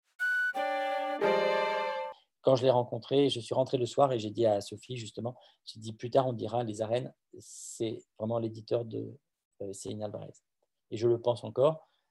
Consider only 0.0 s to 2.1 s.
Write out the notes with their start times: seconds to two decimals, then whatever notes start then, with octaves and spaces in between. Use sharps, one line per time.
0.20 F#6
0.55 D4 C#5 D5 G5
1.21 F3 G3 G#3 C5 D5 D#5 A5